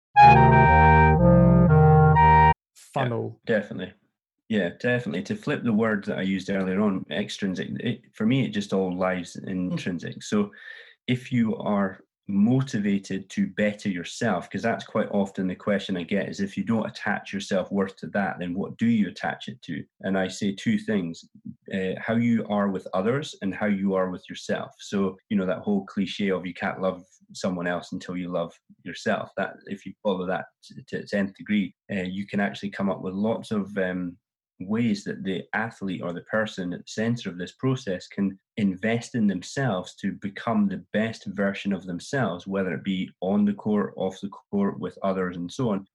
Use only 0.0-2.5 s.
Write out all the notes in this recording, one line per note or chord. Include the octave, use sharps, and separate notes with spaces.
D2 C3 D#3 F5 G#5
G5 A#5
G5 A#5
D#2
D#3
C2 C3 F3
F2 C3 D#3
D#2 D#3 G5 A#5